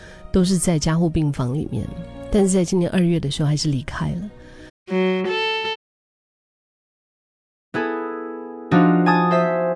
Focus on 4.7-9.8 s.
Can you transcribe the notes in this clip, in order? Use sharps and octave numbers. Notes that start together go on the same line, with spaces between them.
F#3
A4
B3 E4 G#4 A4
F3 D4 D#4 F4 F#4
G#5 A5 D#6 A6
C5 E5 B6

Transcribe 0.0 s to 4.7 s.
都是在加护病房里面。但是在今年二月的时候，还是离开了。